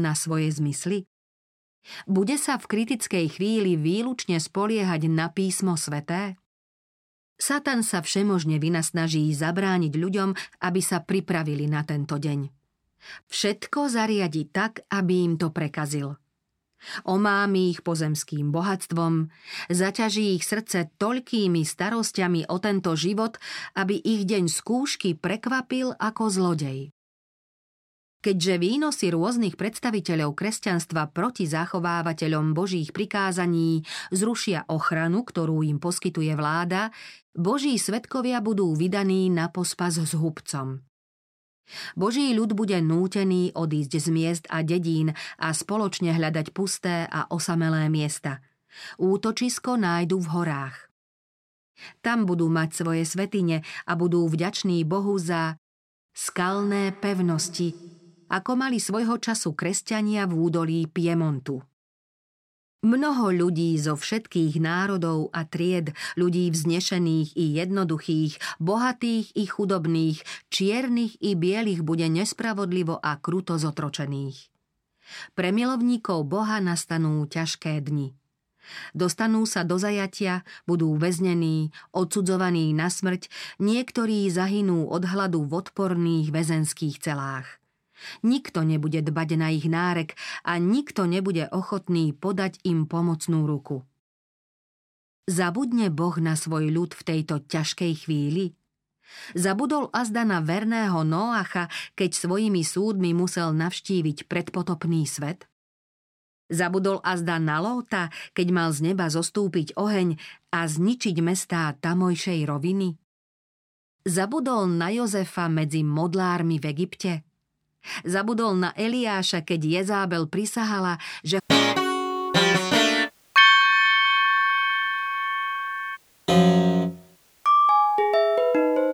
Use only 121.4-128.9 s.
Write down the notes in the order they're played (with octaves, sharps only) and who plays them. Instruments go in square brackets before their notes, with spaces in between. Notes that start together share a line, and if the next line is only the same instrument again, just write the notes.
[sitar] A#2 G#3 C#4
F#4
F3 G3
F#3
A3 A#3 D4
[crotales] C#6 G6 A6 C#7 G7
[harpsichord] F#2 F3
[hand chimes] D6
G#5
G#4
E5
B4
D#4
C5